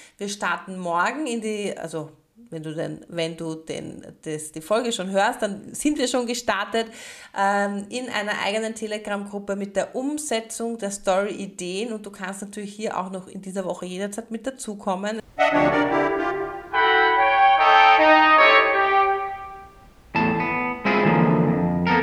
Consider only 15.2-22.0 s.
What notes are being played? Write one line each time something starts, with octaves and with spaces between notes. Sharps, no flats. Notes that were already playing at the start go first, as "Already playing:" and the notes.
D4 D#5 E5 F#5
D2 C3 F3 C4 D4 C#5
A#4 D5
D3 E4 G4
F4 G4
E4 F#4 A4 F#5 G5 B5
C#5 G5
D#4 A4 C#5 E5 G5
D#4
C4 E4 G4 A4 C#5
G4
E2 A2 A5
B3
G#3 C4 E4 F4 G#4
D3 E3 F3 A#3
F2
A#3 B3 A4 A#4